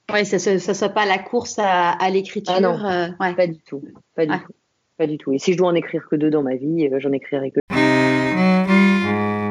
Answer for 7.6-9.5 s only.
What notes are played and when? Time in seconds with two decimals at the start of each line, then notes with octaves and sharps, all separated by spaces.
7.70 C3 D#4
8.34 F#3
8.67 G3 F4
9.04 G#2